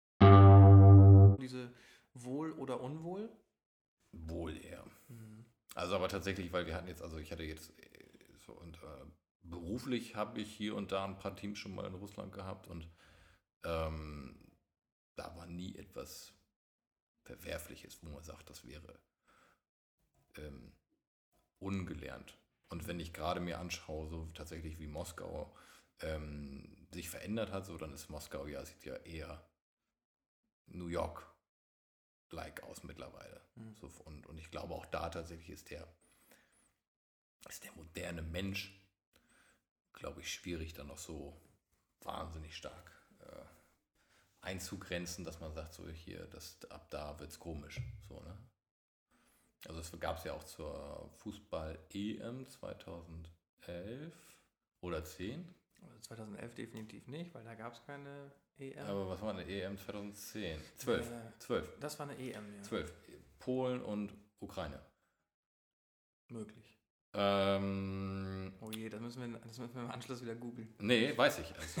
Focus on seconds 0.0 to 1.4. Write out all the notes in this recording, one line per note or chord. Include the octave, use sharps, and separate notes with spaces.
G2